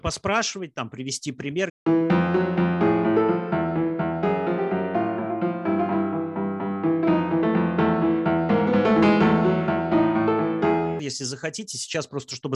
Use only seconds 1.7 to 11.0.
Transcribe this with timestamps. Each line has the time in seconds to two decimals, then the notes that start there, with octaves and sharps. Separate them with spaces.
1.86 E3
2.10 F2
2.34 F#3
2.57 F2
2.80 A2 G#4
3.05 A2
3.16 A4
3.29 F3
3.52 E2
3.76 E3
3.99 E2
4.23 F#2 G#4
4.47 F3
4.58 G4
4.71 F#2
4.94 A2 F4
5.18 A2 E4
5.30 F4
5.41 F3
5.65 G2 E4
5.79 F4
5.89 G2 E4
6.13 E3
6.36 G2
6.60 G2
6.83 E3
7.03 E4
7.07 F2 D#4
7.31 E3
7.43 A3
7.55 F2
7.78 E2 A3
8.02 E3
8.26 E2
8.49 G#2 A#3
8.67 B3
8.73 G#2
8.85 A3
8.96 E3
9.02 G#3
9.20 E2 A3
9.45 F#3
9.68 E2
9.91 A2 D#4
10.15 A2
10.28 A4
10.39 E3
10.62 E2 G#4